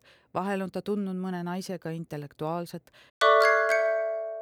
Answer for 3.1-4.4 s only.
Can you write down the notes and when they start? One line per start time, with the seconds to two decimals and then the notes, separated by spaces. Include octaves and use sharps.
3.21 A4 D5 E5 C#6 D6 F#6
3.41 F6 F#6 G#6 C7
3.69 E5 G6 C#7